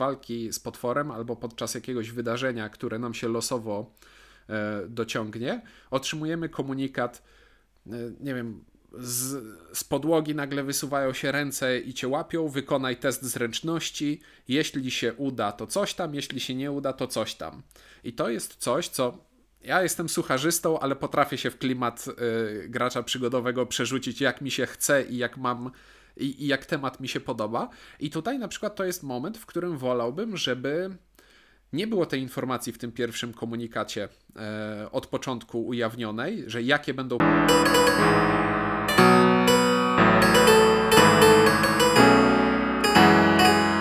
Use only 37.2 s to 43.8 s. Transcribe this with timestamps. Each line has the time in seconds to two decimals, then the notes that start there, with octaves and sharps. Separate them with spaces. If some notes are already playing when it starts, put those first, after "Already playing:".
Already playing: A1 A2 E3 G#3 D4
37.49 B4
37.66 C#5
37.75 B4
37.87 C#5
37.98 A1 G#2 E3 G#3
38.89 D5
38.98 B2 F#3 B3 C#5
39.48 B4
39.97 A1 A2 F#3 A3
40.22 C#5
40.35 B4
40.47 A4
40.92 A4
40.97 G#1 G#2 E3 A3 E4 B4
41.22 A4
41.47 C#5
41.64 C#5
41.80 B4
41.96 B1 B2 A3 C#4 G#4
42.84 G#4
42.95 F#2 E3 G#3 F#4
43.39 F#4
43.45 G#4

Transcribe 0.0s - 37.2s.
walki z potworem albo podczas jakiegoś wydarzenia, które nam się losowo e, dociągnie, otrzymujemy komunikat, e, nie wiem, z, z podłogi nagle wysuwają się ręce i cię łapią, wykonaj test zręczności, jeśli się uda, to coś tam, jeśli się nie uda, to coś tam. I to jest coś, co ja jestem sucharzystą, ale potrafię się w klimat y, gracza przygodowego przerzucić jak mi się chce i jak mam i, i jak temat mi się podoba. I tutaj na przykład to jest moment, w którym wolałbym, żeby nie było tej informacji w tym pierwszym komunikacie e, od początku ujawnionej, że jakie będą